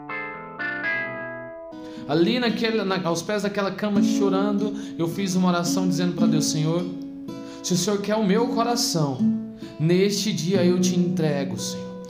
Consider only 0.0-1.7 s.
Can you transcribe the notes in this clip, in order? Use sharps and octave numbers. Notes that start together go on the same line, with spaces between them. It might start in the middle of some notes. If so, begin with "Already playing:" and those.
Already playing: D3
G#3 A4 C5
E2
C2 D4 F4
B2 E4 G#4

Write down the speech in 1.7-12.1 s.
Ali naquele, na, aos pés daquela cama chorando, eu fiz uma oração dizendo para Deus: Senhor, se o Senhor quer o meu coração, neste dia eu te entrego, Senhor.